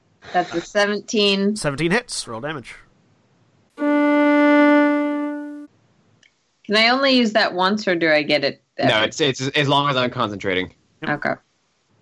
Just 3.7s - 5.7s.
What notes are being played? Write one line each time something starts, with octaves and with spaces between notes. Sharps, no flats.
D4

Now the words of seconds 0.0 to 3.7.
that's a 17. 17 hits, roll damage.